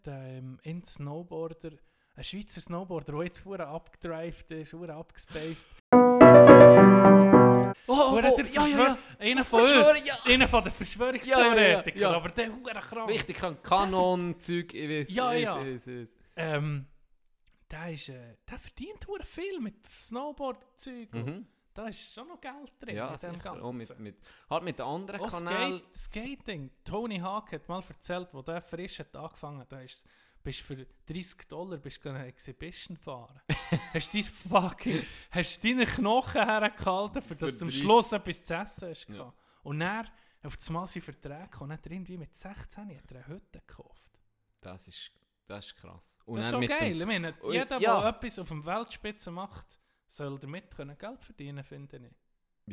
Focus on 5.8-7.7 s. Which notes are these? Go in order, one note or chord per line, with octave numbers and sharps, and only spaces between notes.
B3
B2 E5
D5
B2 C#5
D5
G3
G3
B2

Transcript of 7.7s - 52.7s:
Oh, Hure oh, der ja, ja, ja. Einer von uns, ja. einer von den Verschwörungstheoretikern, Ja, ja, ja. aber der hure krank. Richtig krank. Kanon-Zeug, ich weiß. Ja, ich ja. weiß, ich weiß. Ähm, der, ist, äh, der verdient hure viel mit Snowboard-Zeug. Mhm. Da ist schon noch Geld drin. Ja, sicher. Auch mit, mit, halt mit den anderen Auch Kanälen. Skate, Skating. Tony Hawk hat mal erzählt, wo der frisch hat angefangen hat, ist, bist für 30 Dollar bist eine Exhibition fahren. hast du dein fucking, hast deine Knochen hergehalten, für dass Für du am 30. Schluss etwas zu essen hast. Ja. Und dann, auf das Mal sein Vertrag, und hat er irgendwie mit 16 hat er eine Hütte gekauft. Das ist, das ist krass. Und das ist schon geil. Dem, Ich meine, jeder, ja. der etwas auf dem Weltspitze macht, soll damit können Geld verdienen, finde ich.